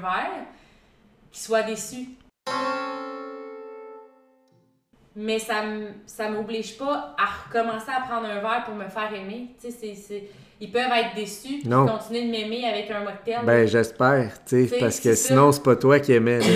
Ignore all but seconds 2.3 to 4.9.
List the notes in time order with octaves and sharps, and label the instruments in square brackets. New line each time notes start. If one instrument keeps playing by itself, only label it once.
[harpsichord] C4 [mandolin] C#4 A4